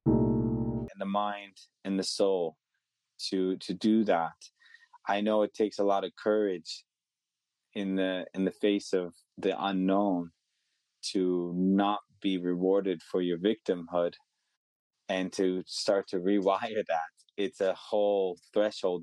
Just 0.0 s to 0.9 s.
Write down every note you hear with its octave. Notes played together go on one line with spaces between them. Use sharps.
C2 A#2 A3 D#4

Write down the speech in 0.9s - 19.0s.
and the mind and the soul to to do that. I know it takes a lot of courage in the in the face of the unknown to not be rewarded for your victimhood and to start to rewire that. It's a whole threshold